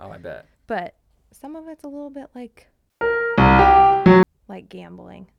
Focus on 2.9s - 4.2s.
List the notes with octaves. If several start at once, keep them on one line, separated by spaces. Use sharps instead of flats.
A#4
C2
G4
F#3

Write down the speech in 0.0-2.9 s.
Oh, I bet. But some of it's a little bit like,